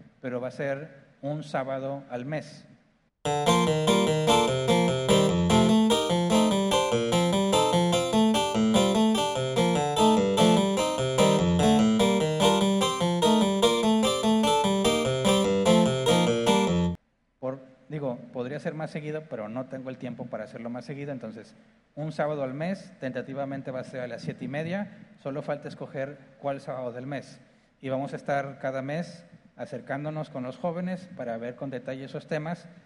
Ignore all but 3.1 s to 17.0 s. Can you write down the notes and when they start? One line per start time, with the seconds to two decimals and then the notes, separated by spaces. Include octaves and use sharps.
3.26 D3
3.47 F3 A#3 F4 C5
3.67 D#3
3.87 G3 A#3 F4
4.07 D#3
4.27 A#3 D4 F4 A4
4.48 C3
4.68 F3 A#3
4.88 C3
5.09 D#3 G3 C4 G4
5.29 F2
5.50 C3 F3 A3 C4
5.69 A3
5.90 D#4 G4 A#4
6.10 F3
6.30 A3 C4 D#4
6.51 G3
6.71 D4 G4 C5
6.92 A#2
7.12 F3 C4
7.33 G3
7.53 C4 D#4 A4
7.73 F3
7.93 C4 F4
8.13 A3
8.34 D4 G4
8.55 A2
8.74 G3 C4 F4
8.95 A3
9.15 D4 G4
9.36 C3
9.56 F3 A#3
9.76 D3
9.97 A3 D#4 A4
10.17 G2
10.37 F3 A3 D4 A4
10.57 G3
10.77 C4 D#4
10.98 C3
11.18 D#3 G3 C4 D#4
11.39 F2
11.59 D3 A3
11.79 A2
12.00 G3 A#3
12.21 D#3
12.40 G3 D4 F4 A#4
12.61 G3
12.81 C4 G4 C5
13.01 F3
13.22 A3 D#4 A#4
13.41 G3
13.63 A#3 F4 A#4 D5
13.83 A3
14.03 C4 G4 D5
14.23 A3
14.44 D4 A4
14.64 G3
14.85 A#3 D#4 G4
15.05 C3
15.25 G3 C4 G4
15.45 G2
15.66 F3 A3 C4
15.86 C3
16.06 F3 A#3 D#4 A#4
16.27 A#2
16.47 G3 A#3 D4
16.67 F2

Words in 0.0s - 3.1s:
pero va a ser un sábado al mes.